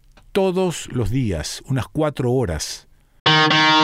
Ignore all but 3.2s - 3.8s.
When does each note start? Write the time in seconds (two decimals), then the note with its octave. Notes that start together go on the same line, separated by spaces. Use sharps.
3.27 D#3
3.51 D#3